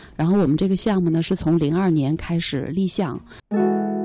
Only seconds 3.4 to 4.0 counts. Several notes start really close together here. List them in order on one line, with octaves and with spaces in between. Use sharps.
G#3 A4 F#4 E3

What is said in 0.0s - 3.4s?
然后我们这个项目呢是从零二年开始立项，